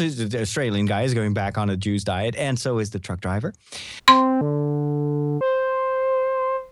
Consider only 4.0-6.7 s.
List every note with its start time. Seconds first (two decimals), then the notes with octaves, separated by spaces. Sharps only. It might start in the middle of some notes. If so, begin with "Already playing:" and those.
4.08 C4 C6
4.41 D3
5.41 C5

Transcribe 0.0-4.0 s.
So the Australian guy is going back on a juice diet, and so is the truck driver.